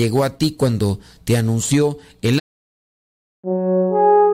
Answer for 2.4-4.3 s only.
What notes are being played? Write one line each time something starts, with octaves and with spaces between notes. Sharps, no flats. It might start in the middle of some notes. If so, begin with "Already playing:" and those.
F#3
G#4